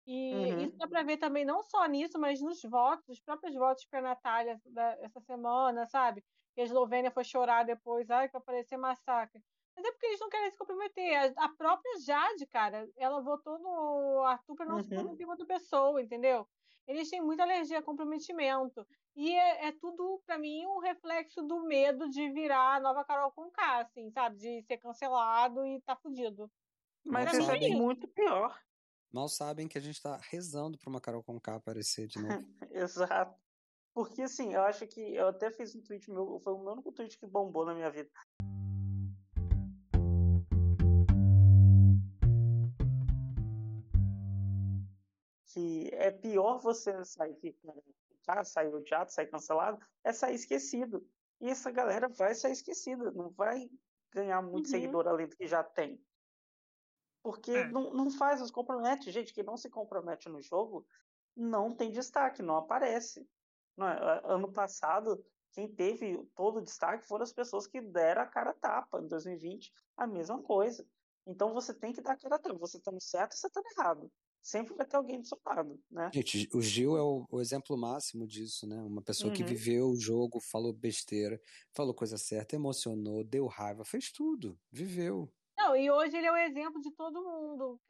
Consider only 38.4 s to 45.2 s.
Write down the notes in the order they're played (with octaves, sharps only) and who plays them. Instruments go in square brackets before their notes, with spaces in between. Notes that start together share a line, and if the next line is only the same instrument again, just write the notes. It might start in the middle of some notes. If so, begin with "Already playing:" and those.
Already playing: [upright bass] G2
F2
G2
F2
F2
F2
G2
A#2
C3
C3
A2
G2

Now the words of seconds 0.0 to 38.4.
E uhum. isso dá para ver também, não só nisso, mas nos votos, os próprios votos para a Natália essa semana, sabe? Que a Eslovênia foi chorar depois, ai, que vai parecer massacre. Mas é porque eles não querem se comprometer. A, própria Jade, cara, ela votou no Arthur para não uhum. se comprometer com outra pessoa, entendeu? Eles têm muita alergia a comprometimento. E é, é tudo, para mim, um reflexo do medo de virar a nova Carol com K, assim, sabe? De ser cancelado e tá fudido. Mas isso é muito pior. Mal sabem que a gente tá rezando pra uma Carol com K aparecer de novo. Exato. Porque, assim, eu acho que eu até fiz um tweet meu, foi o meu único tweet que bombou na minha vida.